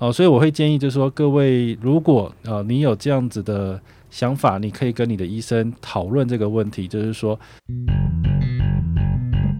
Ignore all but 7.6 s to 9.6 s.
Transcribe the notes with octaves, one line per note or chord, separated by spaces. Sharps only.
B2
F#1
E2
F#1
B2
F#1
E2
F#1
B2
F#1
G#3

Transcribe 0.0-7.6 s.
哦，所以我会建议就是说，各位如果呃你有这样子的。想法，你可以跟你的医生讨论这个问题，就是说，